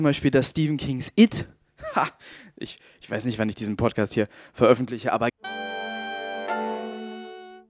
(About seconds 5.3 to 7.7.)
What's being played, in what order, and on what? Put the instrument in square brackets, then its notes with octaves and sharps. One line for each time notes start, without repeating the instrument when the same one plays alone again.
[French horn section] G2 [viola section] A3 [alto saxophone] G5
[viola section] A3 [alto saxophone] F#4 [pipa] A4 F5 A5